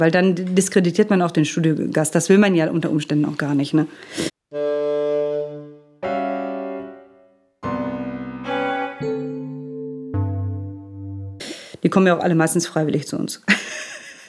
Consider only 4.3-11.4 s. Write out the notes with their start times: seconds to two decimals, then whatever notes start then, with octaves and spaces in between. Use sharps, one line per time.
4.53 D3
6.03 G3 C#4 F#4 G4 E5 F5
7.63 C2 B3 C6
8.44 C#4 G4 B4
9.00 D3 C4 A4
10.14 G2